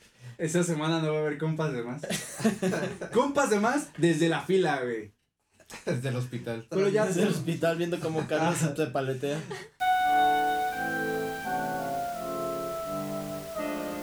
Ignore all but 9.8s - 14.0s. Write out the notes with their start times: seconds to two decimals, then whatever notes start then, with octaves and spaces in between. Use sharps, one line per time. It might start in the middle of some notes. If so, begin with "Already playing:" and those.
Already playing: F#5
10.02 E3 A3 D4
10.73 A2 E3 A3 C4 G5
11.43 C3 E3 A3 C#4 F#5
11.78 F5
12.14 C#3 F3 A3 E5
12.84 G2 D3 G3
13.53 G#2 F3 A3 D4 D#5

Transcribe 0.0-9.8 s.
Esta semana no va a haber compas de más. compas de más desde la fila, güey. Desde el hospital. Pero ya Desde el hospital viendo cómo Carlos se te paletea.